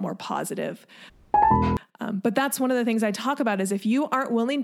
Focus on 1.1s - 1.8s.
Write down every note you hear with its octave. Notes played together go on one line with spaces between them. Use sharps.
G#5
A5
E1 B5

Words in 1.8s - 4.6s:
Um, but that's one of the things I talk about is if you aren't willing